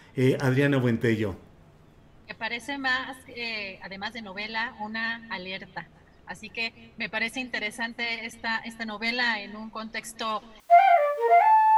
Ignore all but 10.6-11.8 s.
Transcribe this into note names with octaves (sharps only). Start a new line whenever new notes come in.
F5
G5
F5
D5
A#4
F5
A5